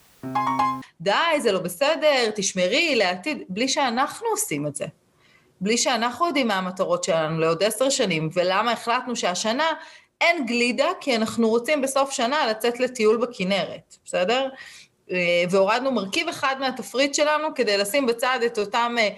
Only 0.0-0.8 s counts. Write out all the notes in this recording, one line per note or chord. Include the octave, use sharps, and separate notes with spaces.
C3
G#5 C6
C4 A#5 C#6
G#5 C6